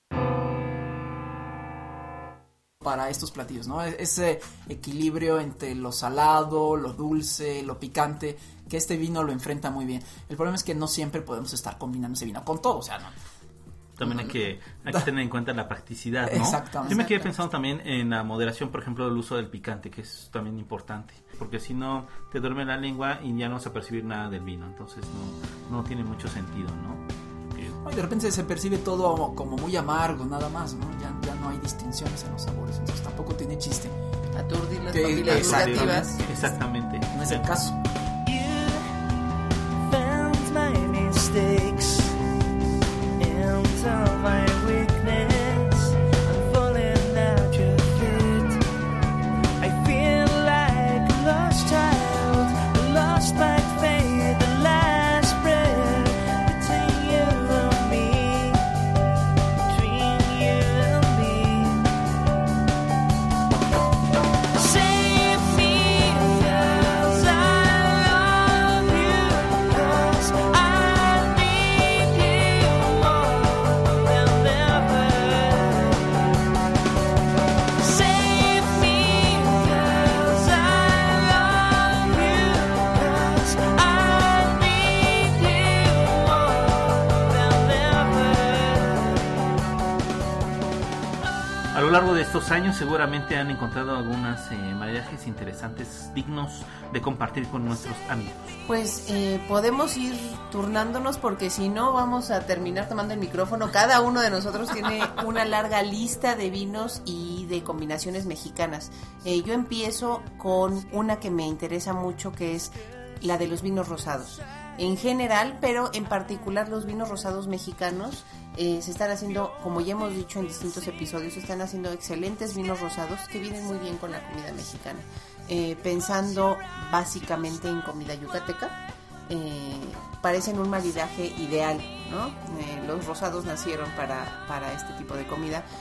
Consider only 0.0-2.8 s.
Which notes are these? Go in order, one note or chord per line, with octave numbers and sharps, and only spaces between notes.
D#2 C3 F3 B3 C4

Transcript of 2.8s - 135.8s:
para estos platillos, ¿no? E- Ese equilibrio entre lo salado, lo dulce, lo picante, que este vino lo enfrenta muy bien. El problema es que no siempre podemos estar combinando ese vino con todo, o sea, no. También hay que, hay que tener en cuenta la practicidad, ¿no? Exactamente. Yo me quedé pensando también en la moderación, por ejemplo, del uso del picante, que es también importante. Porque si no, te duerme la lengua y ya no vas a percibir nada del vino. Entonces no, no tiene mucho sentido, ¿no? Que- Ay, de repente se percibe todo como muy amargo, nada más, ¿no? Ya, ya no hay distinciones en los sabores, entonces tampoco tiene chiste. aturdir las papilas exactamente. gustativas. Exactamente. No es el caso. You found my mistakes. Estos años seguramente han encontrado algunas eh, maridajes interesantes, dignos de compartir con nuestros amigos. Pues eh, podemos ir turnándonos porque si no vamos a terminar tomando el micrófono. Cada uno de nosotros tiene una larga lista de vinos y de combinaciones mexicanas. Eh, yo empiezo con una que me interesa mucho que es la de los vinos rosados. En general, pero en particular los vinos rosados mexicanos eh, se están haciendo, como ya hemos dicho en distintos episodios, se están haciendo excelentes vinos rosados que vienen muy bien con la comida mexicana. Eh, pensando básicamente en comida yucateca, eh, parecen un maridaje ideal, ¿no? Eh, los rosados nacieron para, para este tipo de comida,